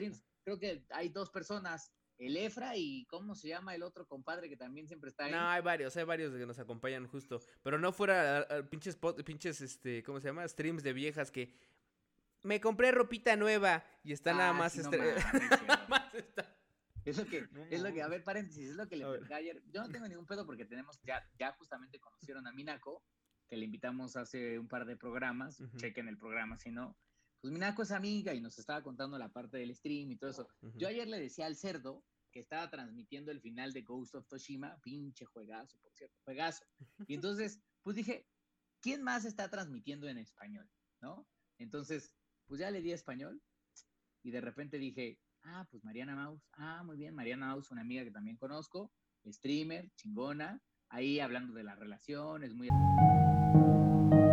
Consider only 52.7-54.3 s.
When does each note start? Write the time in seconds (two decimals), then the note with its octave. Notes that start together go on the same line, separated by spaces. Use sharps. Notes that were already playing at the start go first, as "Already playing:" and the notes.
Already playing: F#2 C#3 G#5
52.98 G#2 D#3 F#5
53.55 G#2 D#3
54.12 D#3 D#5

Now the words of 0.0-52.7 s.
streams, creo que hay dos personas, el Efra y ¿cómo se llama el otro compadre que también siempre está ahí? No, hay varios, hay varios que nos acompañan justo, pero no fuera ah, ah, pinches, este, ¿cómo se llama? Streams de viejas que me compré ropita nueva y está nada Ah, más, sí, no nada más está- Es lo que, es lo que, a ver, paréntesis, es lo que le A platicaba ayer. Yo no tengo ningún pedo porque tenemos, ya, ya justamente conocieron a Minako, que le invitamos hace un par de programas, chequen el programa si no. Pues Minako es amiga y nos estaba contando la parte del stream y todo eso. Yo ayer le decía al cerdo que estaba transmitiendo el final de Ghost of Toshima, pinche juegazo, por cierto, juegazo. Y entonces, pues dije, ¿quién más está transmitiendo en español? ¿No? Entonces, pues ya le di español y de repente dije, ah, pues Mariana Maus, ah, muy bien, Mariana Maus, una amiga que también conozco, streamer, chingona, ahí hablando de las relaciones, muy